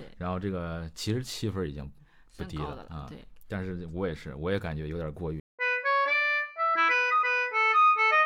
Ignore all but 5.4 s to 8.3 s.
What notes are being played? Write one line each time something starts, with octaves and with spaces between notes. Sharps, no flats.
B4
C#5
D5
E5
E4
B4
D#6
B4
A4
D#6
A4
D#5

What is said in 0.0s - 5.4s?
然后这个其实七分已经不低了啊对，但是我也是，我也感觉有点过于。